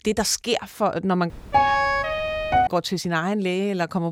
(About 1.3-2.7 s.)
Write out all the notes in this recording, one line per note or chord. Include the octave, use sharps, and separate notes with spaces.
C#5 G#5
D#5
F#5